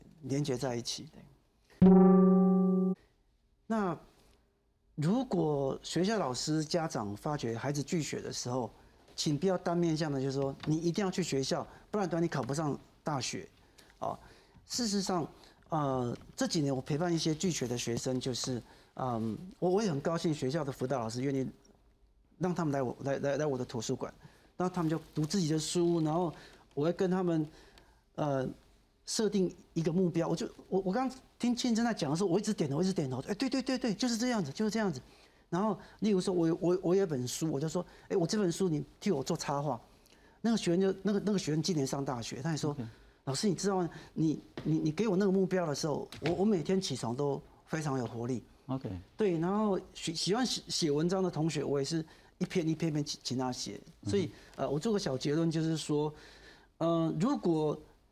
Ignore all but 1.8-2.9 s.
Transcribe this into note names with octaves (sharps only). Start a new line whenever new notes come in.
F#3 G4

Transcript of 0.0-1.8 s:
连接在一起。